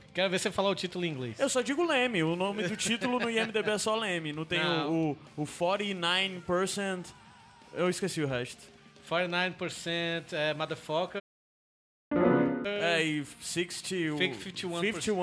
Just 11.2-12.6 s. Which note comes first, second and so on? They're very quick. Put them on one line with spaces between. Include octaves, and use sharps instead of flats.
D4 F3 F#3 B3 C#3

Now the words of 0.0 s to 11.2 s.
Quero ver você falar o título em inglês. Eu só digo Leme, o nome do título no IMDB é só Leme. Não tem Não. o, o, o 49%... Eu esqueci o resto. 49% é motherfucker.